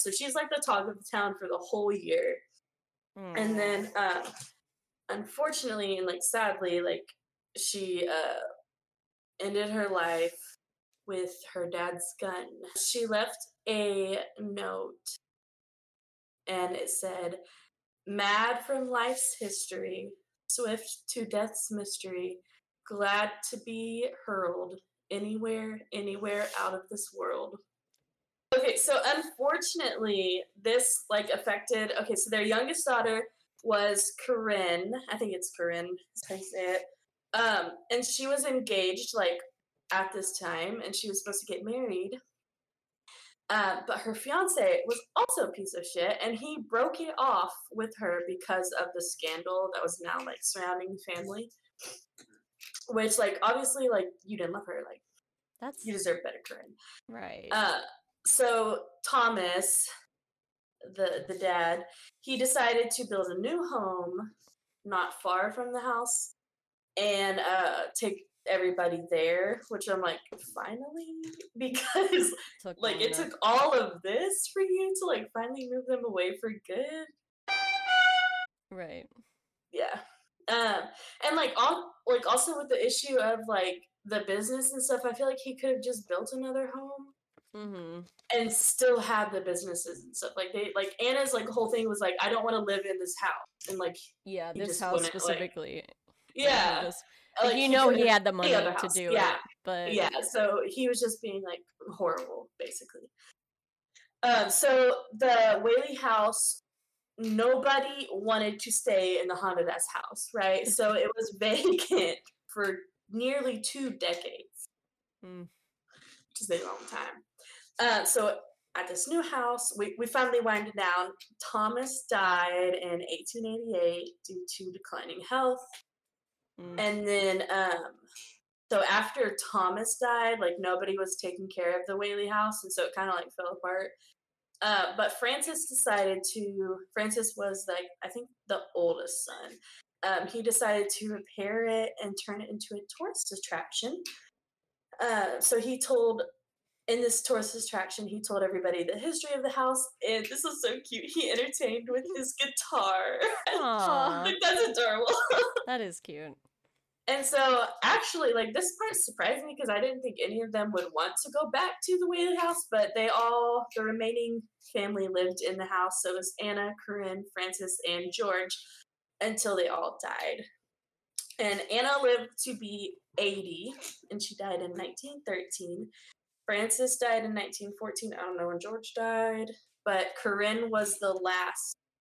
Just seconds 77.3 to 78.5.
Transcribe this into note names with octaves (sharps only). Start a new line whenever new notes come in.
G5
F#5